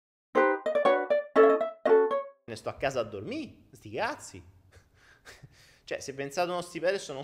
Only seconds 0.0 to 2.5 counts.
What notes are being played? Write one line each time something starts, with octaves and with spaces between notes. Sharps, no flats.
D#4 G4 B4 C5
D#5
D5
D4 F#4 B4 C#5
D5
C#4 E4 A4 D#5
E5
D#5
E5
C#4 F#4 A4 D#5
C#5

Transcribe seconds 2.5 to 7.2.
ne sto a casa a dormire, sti cazzi. cioè, se pensate uno stipendio, adesso non